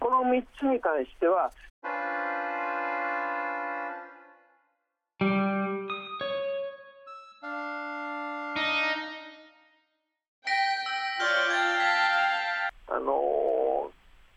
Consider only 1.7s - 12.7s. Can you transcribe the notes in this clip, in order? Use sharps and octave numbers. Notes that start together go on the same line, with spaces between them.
C#4 D4 F4 B4 C5
G3
D#6
C#5
E6
D4 F5
D#4
G5 A#6 B6 D7
E6
F4 C#5 D5 F6 G6 G7
F5 G5 A5 G#6 A6
A6 B6